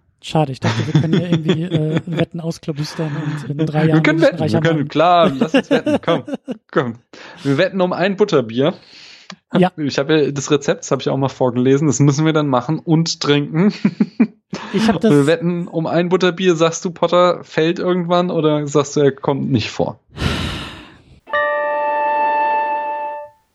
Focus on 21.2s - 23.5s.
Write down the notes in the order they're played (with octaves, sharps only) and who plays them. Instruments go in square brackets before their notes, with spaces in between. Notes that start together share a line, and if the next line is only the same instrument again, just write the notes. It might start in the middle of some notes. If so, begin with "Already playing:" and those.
[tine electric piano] D5 A#6 [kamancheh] A5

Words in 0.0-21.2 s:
Schade, ich dachte, wir können ja irgendwie äh, Wetten ausklabüstern und in drei Jahren. Wir können wetten, wir können, klar, lass uns wetten, komm, komm. Wir wetten um ein Butterbier. Ja. Ich habe das Rezept, das habe ich auch mal vorgelesen. Das müssen wir dann machen und trinken. Ich habe das. Wir wetten um ein Butterbier. Sagst du, Potter fällt irgendwann oder sagst du, er kommt nicht vor?